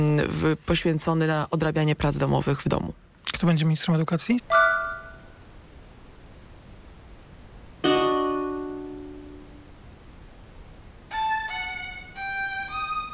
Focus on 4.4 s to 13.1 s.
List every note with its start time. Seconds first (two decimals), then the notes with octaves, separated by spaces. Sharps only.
4.50 E5 D6 F6 F#6
7.84 D4 F#4 D#5
11.11 A5
11.49 F#5
12.16 G5
12.70 D#6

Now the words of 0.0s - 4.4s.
poświęcony na odrabianie prac domowych w domu. Kto będzie ministrem edukacji?